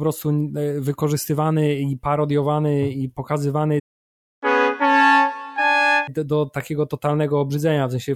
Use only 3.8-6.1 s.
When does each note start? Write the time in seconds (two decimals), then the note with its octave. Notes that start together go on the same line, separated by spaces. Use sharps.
4.44 B3 C#4 G#4 B4
4.81 C#4 A5
5.58 D4 G#5 A5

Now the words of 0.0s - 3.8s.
prostu e, wykorzystywany i parodiowany i pokazywany